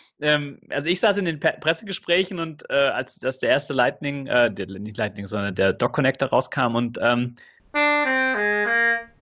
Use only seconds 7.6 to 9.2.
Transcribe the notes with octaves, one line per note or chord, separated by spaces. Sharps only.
D4
C4
G#3
A#3